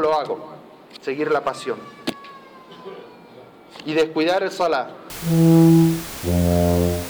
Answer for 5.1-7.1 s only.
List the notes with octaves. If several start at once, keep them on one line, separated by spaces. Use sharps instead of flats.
E3
F2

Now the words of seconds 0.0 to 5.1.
lo hago. Seguir la pasión. Y descuidar el salah.